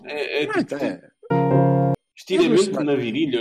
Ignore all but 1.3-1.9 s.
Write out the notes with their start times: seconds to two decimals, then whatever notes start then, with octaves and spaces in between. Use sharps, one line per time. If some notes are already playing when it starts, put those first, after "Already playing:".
Already playing: C#3 F3 A#4
1.51 C#3 F3 C5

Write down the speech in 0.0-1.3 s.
É, é Ah, tipo então é,